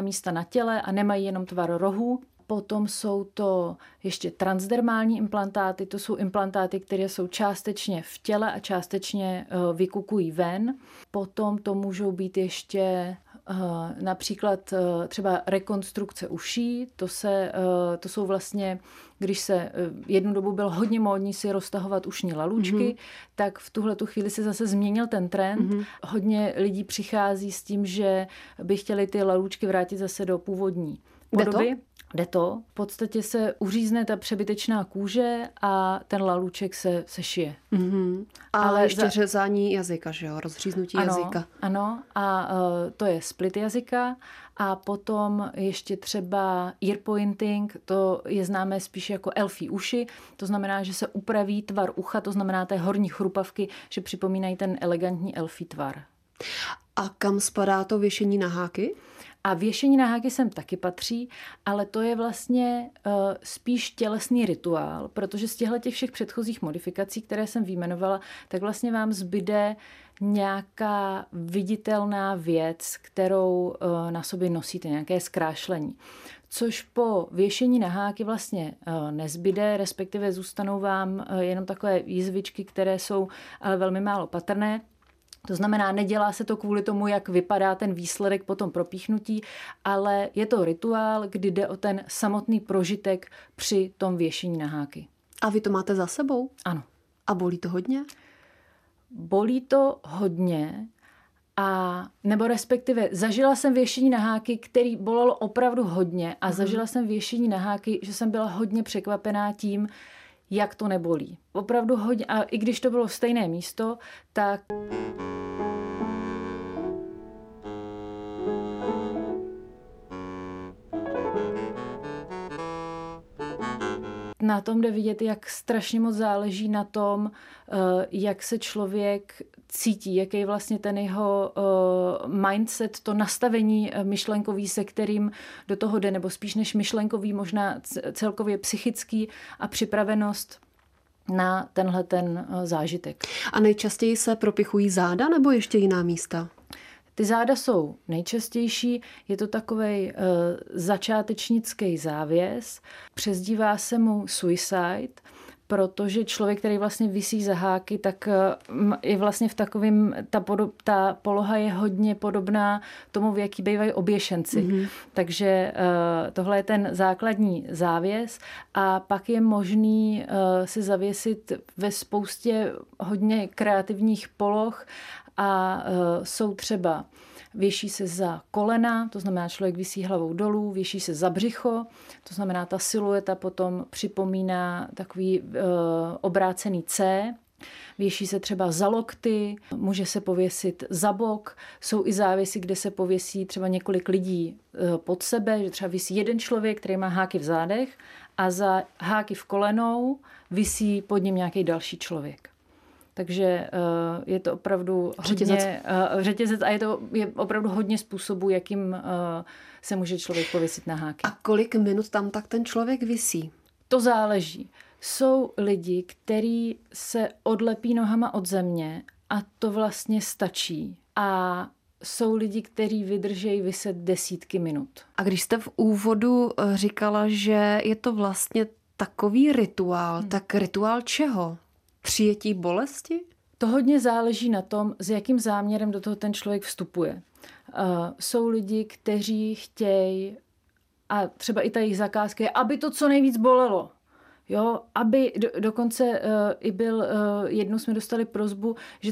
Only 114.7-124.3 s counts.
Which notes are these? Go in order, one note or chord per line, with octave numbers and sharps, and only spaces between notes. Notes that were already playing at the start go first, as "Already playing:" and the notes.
Already playing: G#3 G#4
A2 F#4
F#2
G#3 G#4
A3 A4
E4
F#4
G#2
F#4
G#3 G#4
B4
A3 A4
E4
F#4
F#2
G#2 E4
G#2 C#5
F#2 B4
A4
G#2 G#3 G#4
A2
B2
D3
F#3
D3
E3
D3 A4
B4
B2 A3 A4
G#2 F#4
G#2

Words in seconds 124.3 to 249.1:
na tom jde vidět, jak strašně moc záleží na tom, eh, jak se člověk cítí, jaký je vlastně ten jeho eh, mindset, to nastavení eh, myšlenkový, se kterým do toho jde, nebo spíš než myšlenkový, možná celkově psychický a připravenost na tenhle ten zážitek. A nejčastěji se propichují záda nebo ještě jiná místa? Ty záda jsou nejčastější, je to takový uh, začátečnický závěs, přezdívá se mu suicide, protože člověk, který vlastně vysí za háky, tak eh, je vlastně v takovém, ta, podob, ta poloha je hodně podobná tomu, v jaký bývají oběšenci. Mm-hmm. Takže uh, tohle je ten základní závěs a pak je možný uh, se zavěsit ve spoustě hodně kreativních poloh a uh, jsou třeba věší se za kolena, to znamená člověk visí hlavou dolů, věší se za břicho, to znamená ta silueta potom připomíná takový uh, obrácený C, Věší se třeba za lokty, může se pověsit za bok. Jsou i závěsy, kde se pověsí třeba několik lidí eh, pod sebe, že třeba vysí jeden člověk, který má háky v zádech a za háky v kolenou vysí pod ním nějaký další člověk. Takže eh, je to opravdu řetězec. hodně uh, řetězec a je to je opravdu hodně způsobů, jakým uh, se může člověk pověsit na háky. A kolik minut tam tak ten člověk visí? To záleží. Jsou lidi, kteří se odlepí nohama od země a to vlastně stačí. A jsou lidi, kteří vydržejí vyset desítky minut. A když jste v úvodu říkala, že je to vlastně takový rituál, hmm. tak rituál čeho? Přijetí bolesti? To hodně záleží na tom, s jakým záměrem do toho ten člověk vstupuje. Uh, jsou lidi, kteří chtějí, a třeba i ta jejich zakázka je, aby to co nejvíc bolelo. Jo, aby do, dokonce uh, i byl, uh, jednou jsme dostali prozbu, že